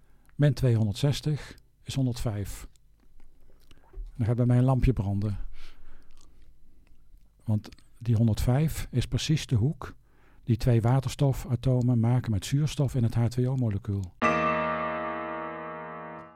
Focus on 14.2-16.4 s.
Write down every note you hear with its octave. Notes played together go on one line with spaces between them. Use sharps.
E2 A#3 D#5 D6 B6 E7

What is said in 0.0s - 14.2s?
min 260 is 105. Dan gaat bij mij een lampje branden. Want die 105 is precies de hoek die twee waterstofatomen maken met zuurstof in het H2O-molecuul.